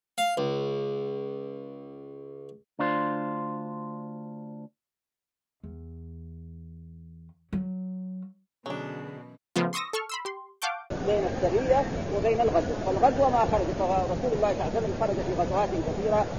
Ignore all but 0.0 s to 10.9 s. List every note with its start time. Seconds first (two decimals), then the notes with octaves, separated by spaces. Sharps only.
0.18 F5
0.37 C#2
2.79 D2 D4 F4 C5
5.64 E2
7.53 F#3
8.66 F#2 B2 D3 E3 F#3 C#4 D4 G#4
9.56 C#3 F3 A3 B3 F4
9.73 C6 C#6 D#6 E6 A#6
9.93 A4 C#6 F6
10.09 B5 C6 E6
10.25 G4 C6
10.62 F5 F#5 A5 C#6 D6 G6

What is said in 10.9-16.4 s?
بين السريه وبين الغزو. فالغزو ما خرج فرسول الله صلى الله عليه وسلم خرج في غزوات كثيرة